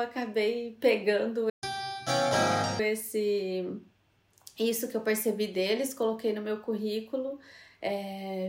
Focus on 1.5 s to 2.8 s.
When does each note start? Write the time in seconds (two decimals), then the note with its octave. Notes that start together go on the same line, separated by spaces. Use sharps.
1.63 G4
2.07 E3 B3 C#4 F5 G5
2.31 G#2 D#3 F3 G3 A#3 C4
2.64 A#5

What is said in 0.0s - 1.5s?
acabei pegando